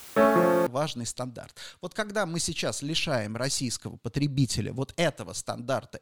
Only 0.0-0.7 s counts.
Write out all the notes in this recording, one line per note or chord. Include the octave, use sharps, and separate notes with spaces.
A3 C#4
F3